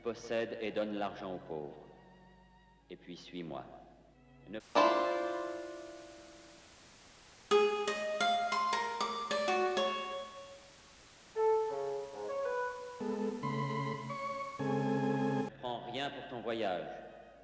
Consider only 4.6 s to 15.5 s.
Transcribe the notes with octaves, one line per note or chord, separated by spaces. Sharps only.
D4 E4 F4 C5
G#4
D#5
F5
C6
A#4
D6
D5
F#4
C#5
A4
C#3
G#2
C#5
B4
G#3 B3 A4
C#3 A3 B5 C6
C#5 C#6
C#3 G#3 C4 A4 G#5